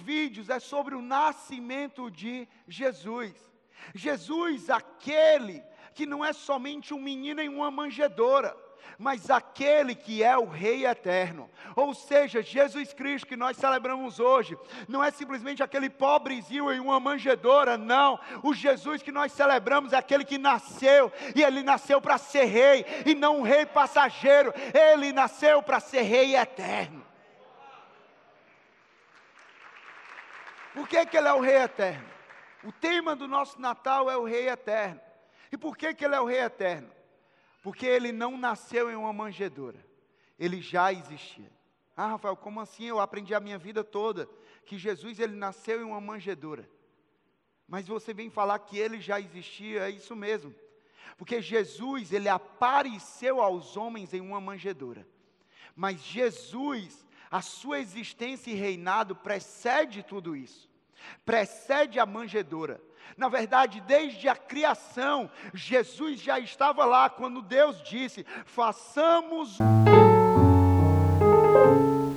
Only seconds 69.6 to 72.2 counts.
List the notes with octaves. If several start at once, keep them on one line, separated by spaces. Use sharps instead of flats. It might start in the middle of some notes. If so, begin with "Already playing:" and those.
Already playing: A2
G#4
F#3 A4
F#2
D#3
G#3 G#4
A4
G#4
C5
C#3 A4